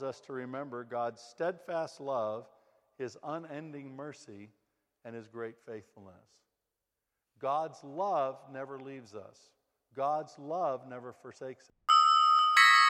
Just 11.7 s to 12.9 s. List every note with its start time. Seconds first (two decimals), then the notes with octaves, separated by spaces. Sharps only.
11.89 D#6 E6
12.39 E6
12.57 C#6 E6 G#6 A#6 B6 C#7